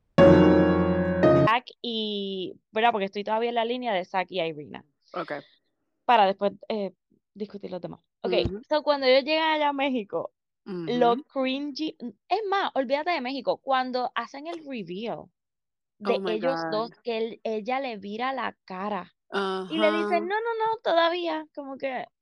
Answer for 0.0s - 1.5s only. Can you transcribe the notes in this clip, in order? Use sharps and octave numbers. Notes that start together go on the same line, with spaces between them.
F2 D#3 F#3 C#5
C#3 F3 D#5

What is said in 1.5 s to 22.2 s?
Zack y, ¿verdad? Porque estoy todavía en la línea de Zack y Irina, Ok. para después eh, discutir los demás. Ok, Ujú, so cuando ellos llegan allá a México, lo cringy, es más, olvídate de México, cuando hacen el reveal de Oh ellos God. dos, que él- ella le vira la cara y le dice, no, no, no, todavía, como que,